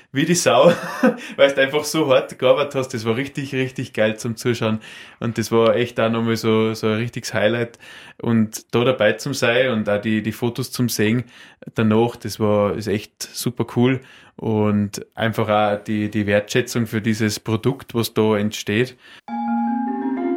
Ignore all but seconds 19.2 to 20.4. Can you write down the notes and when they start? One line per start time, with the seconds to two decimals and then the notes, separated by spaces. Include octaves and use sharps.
19.28 A#3 G#5
19.48 A#3
19.58 G#5
19.67 C4
19.87 C#4 G4
20.01 C4 D#4
20.17 C#4 F4 F5